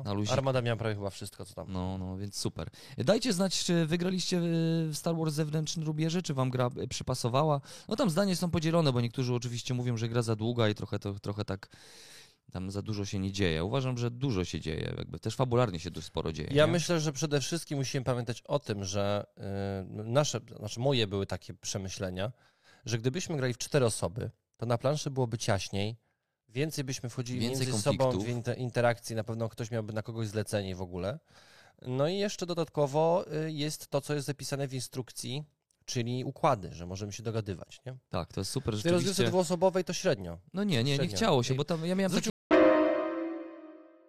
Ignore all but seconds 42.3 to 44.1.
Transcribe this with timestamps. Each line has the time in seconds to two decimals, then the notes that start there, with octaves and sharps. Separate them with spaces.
42.51 D#4 E4 F#4 C5 D5 D#5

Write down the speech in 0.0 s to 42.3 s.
na luziku. Armada miała prawie chyba wszystko, co tam. No, no, więc super. Dajcie znać, czy wygraliście w Star Wars zewnętrzny rubieże, czy wam gra y, przypasowała. No tam zdania są podzielone, bo niektórzy oczywiście mówią, że gra za długa i trochę, to, trochę tak tam za dużo się nie dzieje. Uważam, że dużo się dzieje, jakby też fabularnie się dość sporo dzieje. Ja nie? myślę, że przede wszystkim musimy pamiętać o tym, że y, nasze, znaczy moje były takie przemyślenia, że gdybyśmy grali w cztery osoby, to na planszy byłoby ciaśniej, więcej byśmy wchodzili Więcej między sobą w inter- interakcji, na pewno ktoś miałby na kogoś zlecenie w ogóle. No i jeszcze dodatkowo y, jest to, co jest zapisane w instrukcji, czyli układy, że możemy się dogadywać. Nie? Tak, to jest super, W tej rozgrywce rzeczywiście. dwuosobowej to średnio. No nie, nie, nie średnio. chciało się, bo tam ja miałem Zwróć takie...